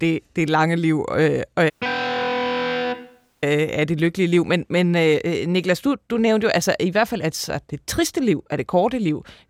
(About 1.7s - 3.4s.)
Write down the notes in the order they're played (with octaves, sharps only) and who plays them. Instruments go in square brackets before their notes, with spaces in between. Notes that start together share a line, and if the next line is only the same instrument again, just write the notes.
[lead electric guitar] B3 G5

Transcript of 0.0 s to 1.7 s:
det, det lange liv øh, øh,